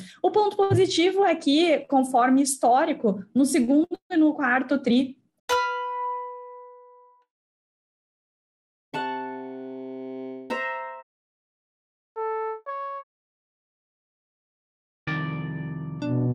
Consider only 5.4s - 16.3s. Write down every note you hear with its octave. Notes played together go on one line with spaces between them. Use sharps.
B4 B5 F6
C3 F#5 A5 C#6
C5 E5 A#5
A4
C#5
C2 F2 D#3 D5
B2 D4